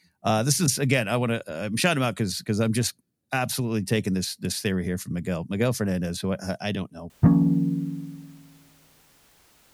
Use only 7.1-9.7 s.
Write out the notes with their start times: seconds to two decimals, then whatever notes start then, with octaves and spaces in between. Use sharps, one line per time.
7.23 D#3 F3 A#3 C#4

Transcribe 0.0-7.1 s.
Uh, this is again. I want to. I'm shouting out because because I'm just absolutely taking this this theory here from Miguel Miguel Fernandez, who I, I don't know